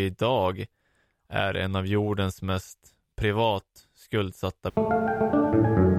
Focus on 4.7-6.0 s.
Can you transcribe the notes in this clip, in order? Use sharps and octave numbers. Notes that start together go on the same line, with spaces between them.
A3
F5
G5
A3
D4
A2
G#5
F#2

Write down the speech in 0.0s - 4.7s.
idag är en av jordens mest privat skuldsatta